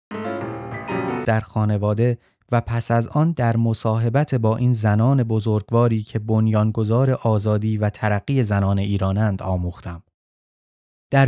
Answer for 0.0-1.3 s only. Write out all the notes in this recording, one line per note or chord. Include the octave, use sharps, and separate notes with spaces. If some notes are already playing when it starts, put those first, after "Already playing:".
G#2 A3
C#4 E4 F4
D#1
A1 B6
A#1 F#2 C#3 G3 A#5 D#7
B3 F#4 A4